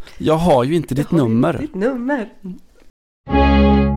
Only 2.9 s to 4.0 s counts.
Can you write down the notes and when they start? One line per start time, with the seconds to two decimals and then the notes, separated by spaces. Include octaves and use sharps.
3.31 C#2 C#4 G#4